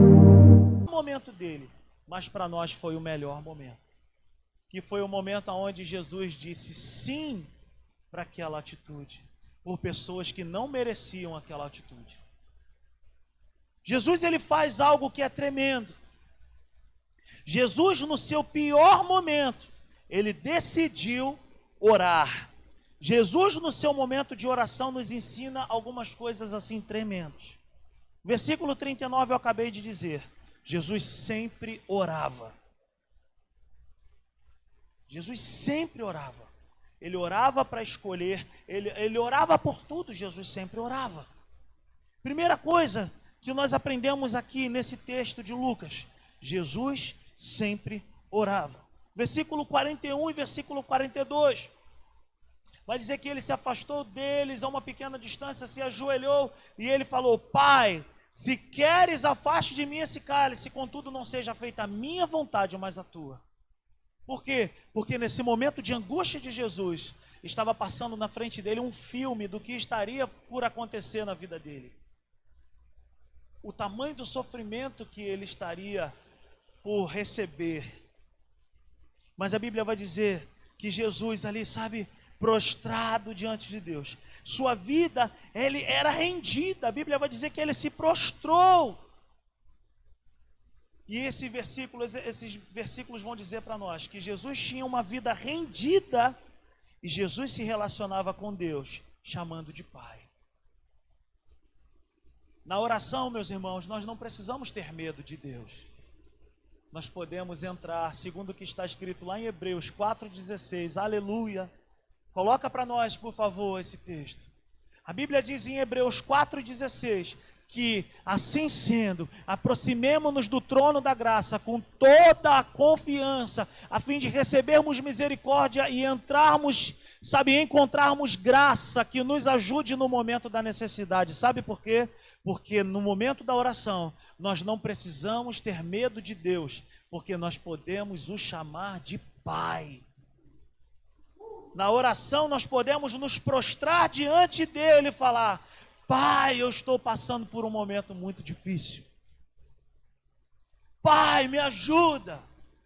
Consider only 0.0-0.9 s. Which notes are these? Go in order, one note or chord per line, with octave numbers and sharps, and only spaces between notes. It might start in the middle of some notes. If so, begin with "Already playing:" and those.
Already playing: G2 D#3 G3 A#3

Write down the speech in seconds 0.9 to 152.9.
momento dele, mas para nós foi o melhor momento. Que foi o momento onde Jesus disse sim para aquela atitude, por pessoas que não mereciam aquela atitude. Jesus ele faz algo que é tremendo. Jesus no seu pior momento, ele decidiu orar. Jesus, no seu momento de oração, nos ensina algumas coisas assim tremendas. Versículo 39 eu acabei de dizer. Jesus sempre orava. Jesus sempre orava. Ele orava para escolher, ele, ele orava por tudo, Jesus sempre orava. Primeira coisa que nós aprendemos aqui nesse texto de Lucas: Jesus sempre orava. Versículo 41 e versículo 42. Vai dizer que ele se afastou deles a uma pequena distância, se ajoelhou e ele falou: Pai, se queres, afaste de mim esse cálice, contudo não seja feita a minha vontade, mas a tua. Por quê? Porque nesse momento de angústia de Jesus, estava passando na frente dele um filme do que estaria por acontecer na vida dele. O tamanho do sofrimento que ele estaria por receber. Mas a Bíblia vai dizer que Jesus ali, sabe, prostrado diante de Deus. Sua vida, ele era rendida. A Bíblia vai dizer que ele se prostrou. E esse versículo, esses versículos vão dizer para nós que Jesus tinha uma vida rendida e Jesus se relacionava com Deus, chamando de Pai. Na oração, meus irmãos, nós não precisamos ter medo de Deus. Nós podemos entrar, segundo o que está escrito lá em Hebreus 4,16, aleluia. Coloca para nós, por favor, esse texto. A Bíblia diz em Hebreus 4,16 que, assim sendo, aproximemo-nos do trono da graça com toda a confiança, a fim de recebermos misericórdia e entrarmos, sabe, encontrarmos graça que nos ajude no momento da necessidade. Sabe por quê? Porque no momento da oração, nós não precisamos ter medo de Deus, porque nós podemos o chamar de Pai. Na oração nós podemos nos prostrar diante dele e falar: Pai, eu estou passando por um momento muito difícil. Pai, me ajuda.